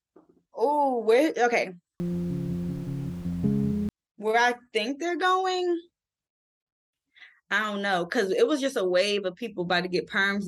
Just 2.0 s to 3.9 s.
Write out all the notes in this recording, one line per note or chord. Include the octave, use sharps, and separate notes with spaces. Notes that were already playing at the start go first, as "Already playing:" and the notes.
Already playing: F3
F2
C#3
F2
C#3
C#3
F2
F2
C#3 G#3
F2